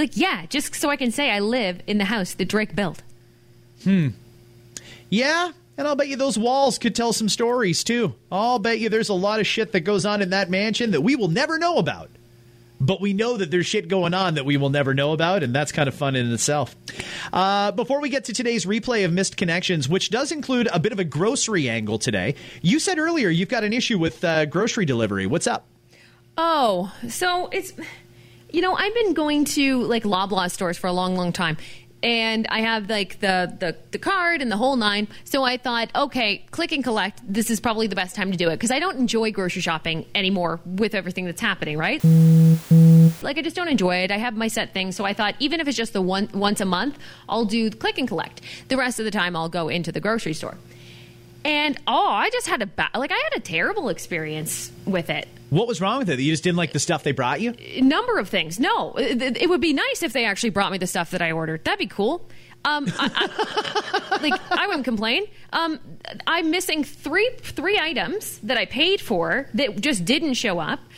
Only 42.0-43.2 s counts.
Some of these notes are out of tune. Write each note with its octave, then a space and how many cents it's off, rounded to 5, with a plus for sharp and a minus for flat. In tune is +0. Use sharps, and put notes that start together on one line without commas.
E3 -30
E3 -15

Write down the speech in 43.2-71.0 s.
Like I just don't enjoy it. I have my set things. So I thought, even if it's just the one once a month, I'll do click and collect. The rest of the time, I'll go into the grocery store. And oh, I just had a ba- like I had a terrible experience with it. What was wrong with it? You just didn't like the stuff they brought you? A number of things. No, it, it would be nice if they actually brought me the stuff that I ordered. That'd be cool. Um, I, I, like I wouldn't complain. Um, I'm missing three three items that I paid for that just didn't show up.